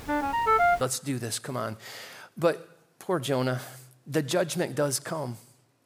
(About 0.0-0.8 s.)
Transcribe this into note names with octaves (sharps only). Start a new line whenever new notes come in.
D4
C#4
A#5
A4
F5